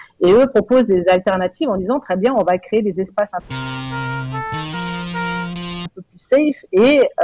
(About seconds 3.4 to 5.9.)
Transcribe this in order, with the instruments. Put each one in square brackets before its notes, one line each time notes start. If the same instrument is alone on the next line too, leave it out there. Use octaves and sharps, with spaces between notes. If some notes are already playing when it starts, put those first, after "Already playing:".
[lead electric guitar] C3 [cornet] A#4
[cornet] A#4
A4
[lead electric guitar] D#3
[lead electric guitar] F3 [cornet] A#4
[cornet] A#4
[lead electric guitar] F3